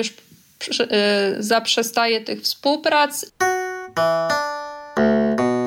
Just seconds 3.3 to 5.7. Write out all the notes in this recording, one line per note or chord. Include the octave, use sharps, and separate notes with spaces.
F#4
E3
D4
D2
B2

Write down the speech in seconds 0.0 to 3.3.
już y, zaprzestaję tych współprac